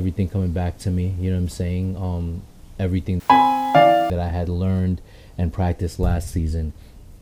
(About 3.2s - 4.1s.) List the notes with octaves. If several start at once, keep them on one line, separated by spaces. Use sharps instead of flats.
C4 G#5 B5
E3 D5 F5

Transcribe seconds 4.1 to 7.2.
that I had learned and practiced last season.